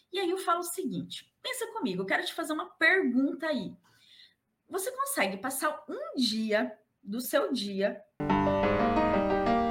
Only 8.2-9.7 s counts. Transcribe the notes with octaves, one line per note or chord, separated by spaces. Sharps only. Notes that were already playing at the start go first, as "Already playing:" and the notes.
Already playing: D3 G3
G2
D4
G#2
A#3
D#4
G3
G4
A#3